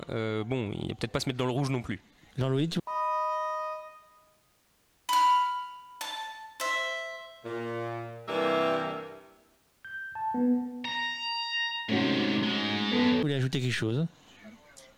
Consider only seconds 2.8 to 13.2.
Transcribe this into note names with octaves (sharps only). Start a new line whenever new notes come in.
D#5 B5
B5 F6
A5
C5 E5
A#2
G2 C3 E3 G3 A#3 E5
G6
A5
B3
A#5
G#2 C3 A3 C#4 F#4
G#2 G#3
F#2 B3 A4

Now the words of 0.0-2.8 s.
bon, il va peut-être pas se mettre dans le rouge non plus. Jean-Louis, tu